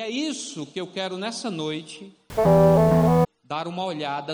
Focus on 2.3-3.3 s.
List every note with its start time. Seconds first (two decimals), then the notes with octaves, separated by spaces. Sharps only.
2.38 A3
2.45 E2 G3
2.76 A3
2.91 E2
3.02 A3
3.08 B3